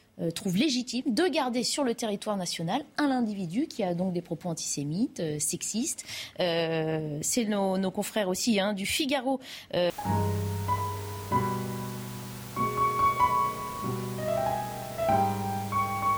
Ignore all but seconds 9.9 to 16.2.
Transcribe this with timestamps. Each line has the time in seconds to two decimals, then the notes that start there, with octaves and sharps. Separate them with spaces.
9.98 G#5
10.05 G2 E3 G#3 A#5
10.68 B5
11.31 B2 G3 B5
12.56 B2 G#3 C#6
12.77 C#6
12.99 C#6
13.20 B5
13.82 B2 G3
14.18 D#5
14.28 E5
14.37 G5
14.46 G#5
14.98 E5
15.08 G#2 G3 G5
15.72 C#6
16.02 C#6